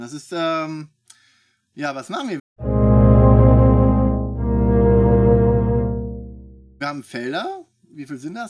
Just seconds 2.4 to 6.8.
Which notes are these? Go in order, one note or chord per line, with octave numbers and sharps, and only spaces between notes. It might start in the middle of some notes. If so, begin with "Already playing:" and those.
C2 A#2 G#3 C4
C2 A#2 A#3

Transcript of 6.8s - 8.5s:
Wir haben Felder. Wie viel sind das?